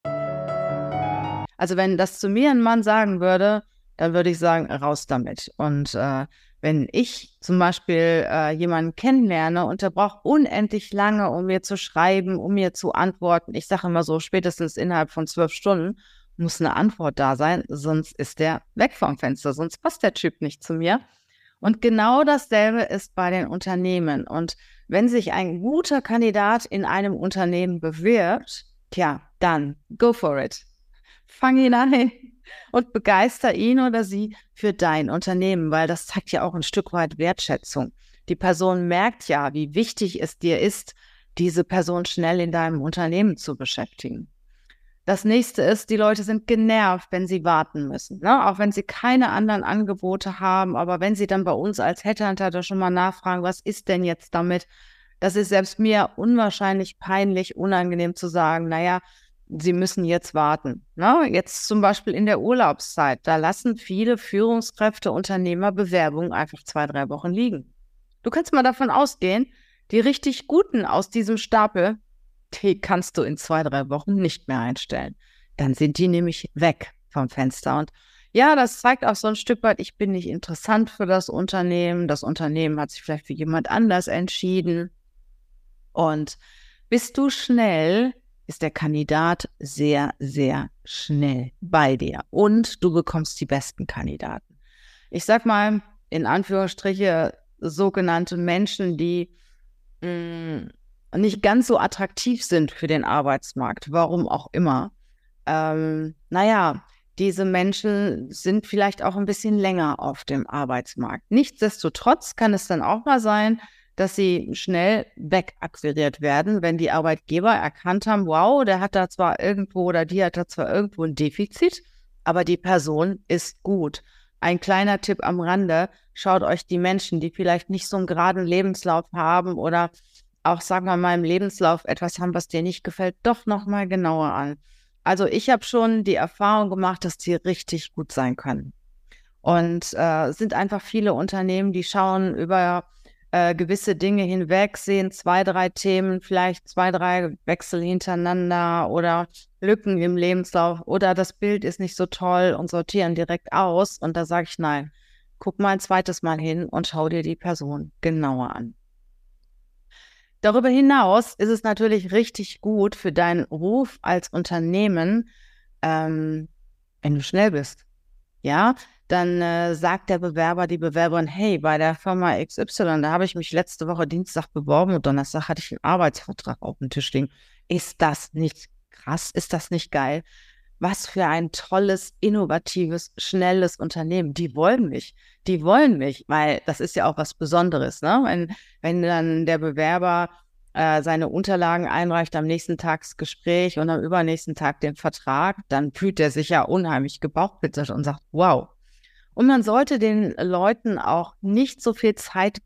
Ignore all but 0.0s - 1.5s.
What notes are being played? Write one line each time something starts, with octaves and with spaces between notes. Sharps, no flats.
D2 E5
F#3
F#3 E5
D2
G#2 F#5
G#5
G#1 A5
A#5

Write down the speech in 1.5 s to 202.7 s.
Also wenn das zu mir ein Mann sagen würde, dann würde ich sagen, raus damit. Und äh, wenn ich zum Beispiel äh, jemanden kennenlerne und der braucht unendlich lange, um mir zu schreiben, um mir zu antworten, ich sage immer so, spätestens innerhalb von zwölf Stunden muss eine Antwort da sein, sonst ist der weg vom Fenster, sonst passt der Typ nicht zu mir. Und genau dasselbe ist bei den Unternehmen. Und wenn sich ein guter Kandidat in einem Unternehmen bewirbt, tja, dann go for it. Fang ihn an und begeister ihn oder sie für dein Unternehmen, weil das zeigt ja auch ein Stück weit Wertschätzung. Die Person merkt ja, wie wichtig es dir ist, diese Person schnell in deinem Unternehmen zu beschäftigen. Das nächste ist, die Leute sind genervt, wenn sie warten müssen. Ne? Auch wenn sie keine anderen Angebote haben, aber wenn sie dann bei uns als Headhunter da schon mal nachfragen, was ist denn jetzt damit? Das ist selbst mir unwahrscheinlich peinlich, unangenehm zu sagen, naja, sie müssen jetzt warten. Ne? Jetzt zum Beispiel in der Urlaubszeit, da lassen viele Führungskräfte, Unternehmer Bewerbungen einfach zwei, drei Wochen liegen. Du kannst mal davon ausgehen, die richtig guten aus diesem Stapel, die kannst du in zwei, drei Wochen nicht mehr einstellen. Dann sind die nämlich weg vom Fenster. Und ja, das zeigt auch so ein Stück weit, ich bin nicht interessant für das Unternehmen. Das Unternehmen hat sich vielleicht für jemand anders entschieden. Und bist du schnell ist der Kandidat sehr, sehr schnell bei dir und du bekommst die besten Kandidaten. Ich sag mal, in Anführungsstriche, sogenannte Menschen, die mh, mm, nicht ganz so attraktiv sind für den Arbeitsmarkt, warum auch immer. Ähm, naja, diese Menschen sind vielleicht auch ein bisschen länger auf dem Arbeitsmarkt. Nichtsdestotrotz kann es dann auch mal sein, dass sie schnell wegakquiriert werden, wenn die Arbeitgeber erkannt haben, wow, der hat da zwar irgendwo oder die hat da zwar irgendwo ein Defizit, aber die Person ist gut. Ein kleiner Tipp am Rande, schaut euch die Menschen, die vielleicht nicht so einen geraden Lebenslauf haben oder auch, sagen wir mal, im Lebenslauf etwas haben, was dir nicht gefällt, doch nochmal genauer an. Also ich habe schon die Erfahrung gemacht, dass die richtig gut sein können. Und äh, sind einfach viele Unternehmen, die schauen über äh, gewisse Dinge hinweg, sehen zwei, drei Themen, vielleicht zwei, drei Wechsel hintereinander oder Lücken im Lebenslauf oder das Bild ist nicht so toll und sortieren direkt aus. Und da sage ich nein, guck mal ein zweites Mal hin und schau dir die Person genauer an. Darüber hinaus ist es natürlich richtig gut für deinen Ruf als Unternehmen, ähm, wenn du schnell bist. Ja, dann äh, sagt der Bewerber, die Bewerberin, hey, bei der Firma XY, da habe ich mich letzte Woche Dienstag beworben und Donnerstag hatte ich einen Arbeitsvertrag auf dem Tisch liegen. Ist das nicht krass? Ist das nicht geil? Was für ein tolles, innovatives, schnelles Unternehmen. Die wollen mich. Die wollen mich, weil das ist ja auch was Besonderes, ne? Wenn, wenn dann der Bewerber äh, seine Unterlagen einreicht, am nächsten Tag das Gespräch und am übernächsten Tag den Vertrag, dann fühlt er sich ja unheimlich gebauchpitzert und sagt, wow. Und man sollte den Leuten auch nicht so viel Zeit